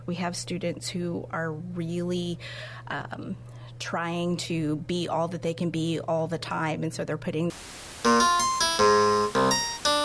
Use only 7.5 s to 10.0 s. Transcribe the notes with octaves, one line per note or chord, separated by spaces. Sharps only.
A#2
F4
C6
E4
G#2
C2
A#5
D4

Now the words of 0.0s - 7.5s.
We have students who are really um, trying to be all that they can be all the time, and so they're putting